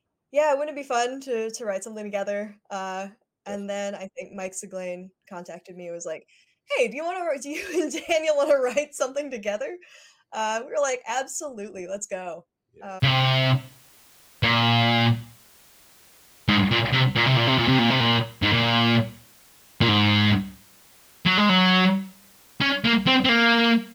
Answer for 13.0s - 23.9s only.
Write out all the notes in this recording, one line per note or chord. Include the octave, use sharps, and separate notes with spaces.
C#3
C3
A#2
G#2
A#2
C3
A#2
C3
A#2
C3
A#2
C3
A#2
C3
A#2
G#2
A#2
A#2
G#2
F#3
G#3
F#3
C#4
A#3
C4
C4
A#3